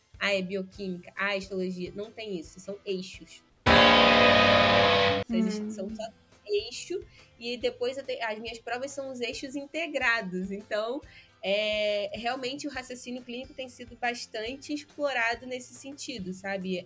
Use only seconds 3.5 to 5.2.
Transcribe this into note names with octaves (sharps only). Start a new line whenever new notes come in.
A#1 G2 C#4 B4 D#5